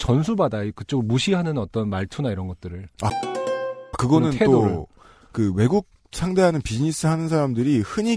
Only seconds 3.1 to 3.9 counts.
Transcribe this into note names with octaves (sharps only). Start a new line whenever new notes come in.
G5
F#4
C5
C5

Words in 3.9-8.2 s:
그거는. 또그 외국 상대하는 비즈니스 하는 사람들이 흔히